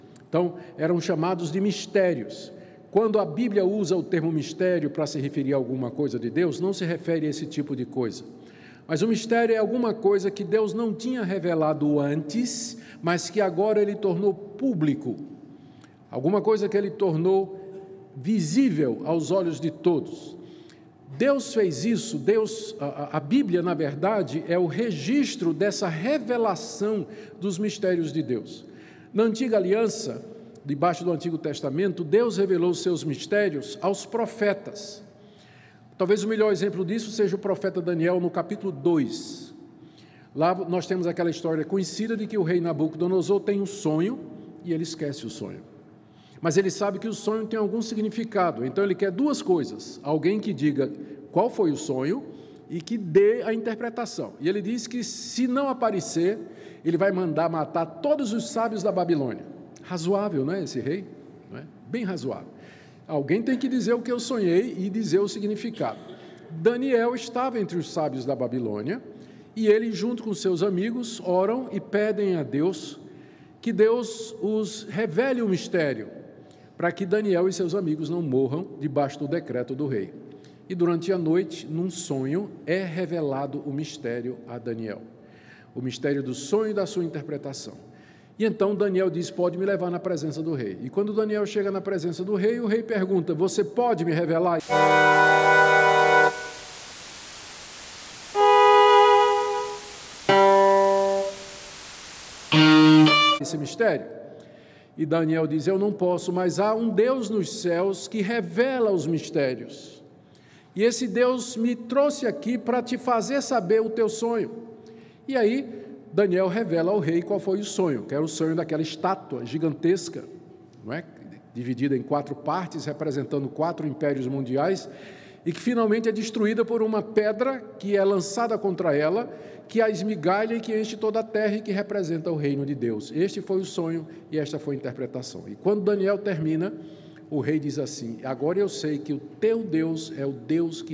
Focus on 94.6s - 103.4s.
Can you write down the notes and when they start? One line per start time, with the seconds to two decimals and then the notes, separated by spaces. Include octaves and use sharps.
94.70 D#3 G3 B4 F#5
98.36 G#4 B4
100.29 G3
102.53 D#3
103.08 D5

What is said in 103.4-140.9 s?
esse mistério? E Daniel diz: Eu não posso, mas há um Deus nos céus que revela os mistérios. E esse Deus me trouxe aqui para te fazer saber o teu sonho. E aí, Daniel revela ao rei qual foi o sonho, que era o sonho daquela estátua gigantesca, não é? dividida em quatro partes, representando quatro impérios mundiais, e que finalmente é destruída por uma pedra que é lançada contra ela, que a esmigalha e que enche toda a terra e que representa o reino de Deus. Este foi o sonho e esta foi a interpretação. E quando Daniel termina, o rei diz assim: Agora eu sei que o teu Deus é o Deus que